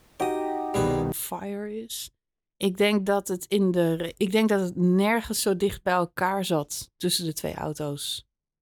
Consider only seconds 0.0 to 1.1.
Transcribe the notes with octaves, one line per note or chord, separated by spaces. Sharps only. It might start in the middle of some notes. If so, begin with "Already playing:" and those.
D#4 F#4 G4 G5 D#6
C2 B2 D#3 G3 G#4 B4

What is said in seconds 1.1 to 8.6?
fire is. Ik denk dat het in de, ik denk dat het nergens zo dicht bij elkaar zat tussen de twee auto's